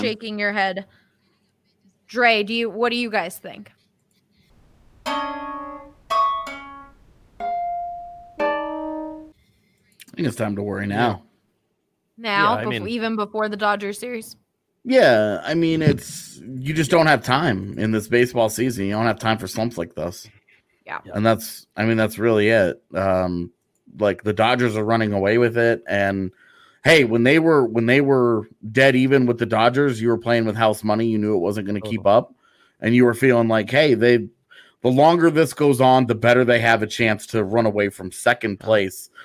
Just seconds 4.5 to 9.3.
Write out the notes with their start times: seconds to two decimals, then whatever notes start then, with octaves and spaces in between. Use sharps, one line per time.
5.06 C#4 D4 C#5 D#5
6.10 E5 C#6 D#6
6.47 C#4
7.40 F5
8.39 D#4 D5 A5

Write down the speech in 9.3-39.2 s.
I think it's time to worry now. Now, Yeah, I befo- mean- even before the Dodgers series? Yeah, I mean it's you just don't have time in this baseball season. You don't have time for slumps like this. Yeah. And that's I mean that's really it. Um like the Dodgers are running away with it. And hey, when they were when they were dead even with the Dodgers, you were playing with house money, you knew it wasn't going to keep up. And you were feeling like, hey, they the longer this goes on, the better they have a chance to run away from second place,